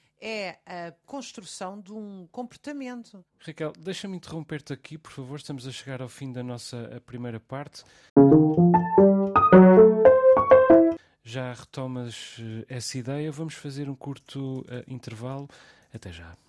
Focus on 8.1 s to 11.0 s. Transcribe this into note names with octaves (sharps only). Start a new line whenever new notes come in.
C#3
D#3
F3
A5
G3
D#6
F#3
A3
C5
C#6
C5
E4